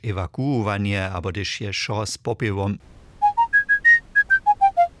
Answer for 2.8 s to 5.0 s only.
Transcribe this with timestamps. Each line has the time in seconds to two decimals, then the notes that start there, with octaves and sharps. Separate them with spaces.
3.22 G#5
3.37 A#5
3.53 G#6
3.69 G#6
3.85 A#6
4.16 G#6
4.30 G6
4.46 G#5
4.61 G5
4.77 F5